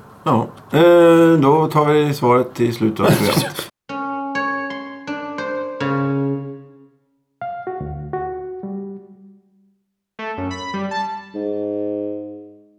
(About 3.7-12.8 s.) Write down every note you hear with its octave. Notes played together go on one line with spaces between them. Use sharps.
C#4
C#5
C6
D4
C5
C#3
F5
F#4
D2
F#4
G3
A3
F#2
B5
G3
A5
G#2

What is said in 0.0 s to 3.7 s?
Ja. Eh, då tar vi svaret slutet av programmet.